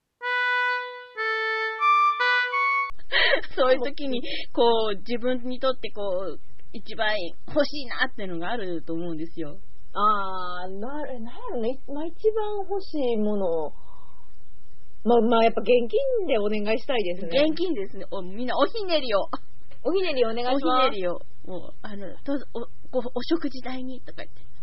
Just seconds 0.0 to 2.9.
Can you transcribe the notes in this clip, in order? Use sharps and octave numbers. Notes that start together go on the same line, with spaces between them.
B4
A4
D6
B4
C#6